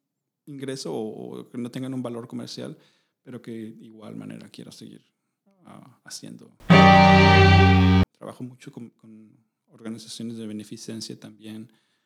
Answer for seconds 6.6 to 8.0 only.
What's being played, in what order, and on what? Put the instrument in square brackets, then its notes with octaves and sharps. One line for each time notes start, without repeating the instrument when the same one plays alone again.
[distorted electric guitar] F#2 [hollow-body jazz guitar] D#3 C#5 D5 [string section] G4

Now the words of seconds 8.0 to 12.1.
Trabajo mucho con, con, organizaciones de beneficencia también.